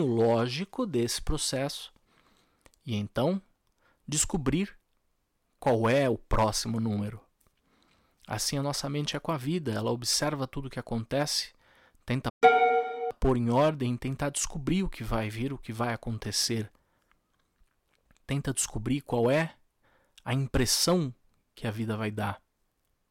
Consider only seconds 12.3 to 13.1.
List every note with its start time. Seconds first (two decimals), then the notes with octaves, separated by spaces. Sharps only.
12.43 A#4 F#5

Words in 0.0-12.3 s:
lógico desse processo e então descobrir qual é o próximo número. Assim a nossa mente é com a vida, ela observa tudo o que acontece, tenta